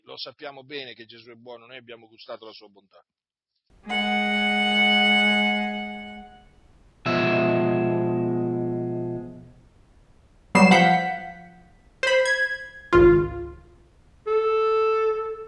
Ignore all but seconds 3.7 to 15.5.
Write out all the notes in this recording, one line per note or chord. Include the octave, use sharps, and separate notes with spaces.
G#3 F#5
B2 F3 G#3 E5
F#3 G3 B3 C7 E7
F3 F5 F#5 G6 B6
C5 B5
G#6
G#1 C#2 F4
A4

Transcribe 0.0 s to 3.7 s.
Lo sappiamo bene che Gesù è buono, noi abbiamo gustato la sua bontà.